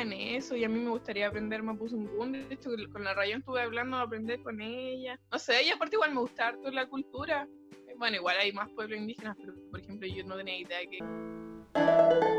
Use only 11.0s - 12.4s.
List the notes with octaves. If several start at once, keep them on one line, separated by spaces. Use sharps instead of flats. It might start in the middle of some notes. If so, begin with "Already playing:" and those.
Already playing: E3 A3
E3 D4 E5
E5
E5
B4
A4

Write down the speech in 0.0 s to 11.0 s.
en eso y a mí me gustaría aprender Mapuzungún. De hecho, con la Rayón estuve hablando de aprender con ella. No sé, ella aparte igual me gusta harto la cultura. Bueno, igual hay más pueblos indígenas, pero por ejemplo yo no tenía idea de que